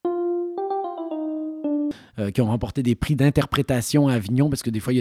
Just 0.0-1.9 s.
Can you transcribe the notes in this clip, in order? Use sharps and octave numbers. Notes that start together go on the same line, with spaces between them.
F4
G4
G4
F4
E4
D#4
D4